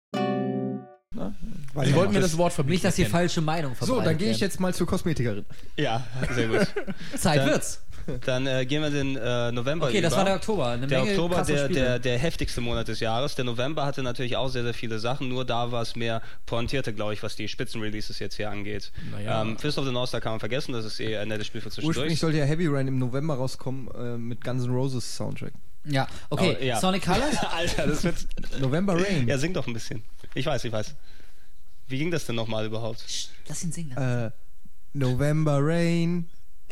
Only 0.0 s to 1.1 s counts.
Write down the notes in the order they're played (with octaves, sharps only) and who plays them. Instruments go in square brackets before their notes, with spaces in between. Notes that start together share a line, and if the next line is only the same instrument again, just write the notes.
[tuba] C3 [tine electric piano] G3 G#3 B3 [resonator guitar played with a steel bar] F#4 D5